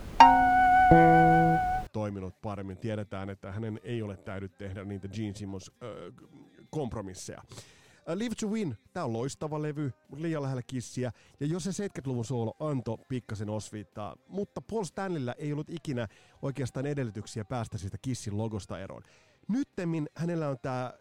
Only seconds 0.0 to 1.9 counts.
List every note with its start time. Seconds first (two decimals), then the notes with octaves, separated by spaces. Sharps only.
0.20 C4 F#5 A#5
0.91 E3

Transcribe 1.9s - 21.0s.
toiminut paremmin. Tiedetään, että hänen ei ole täydyt tehdä niitä Gene Simmons äh, kompromisseja. Live to Win, tää on loistava levy, mutta liian lähellä kissiä. Ja jos se 70-luvun soolo anto pikkasen osviittaa, mutta Paul Stanleyllä ei ollut ikinä oikeastaan edellytyksiä päästä siitä kissin logosta eroon. Nyttemmin hänellä on tämä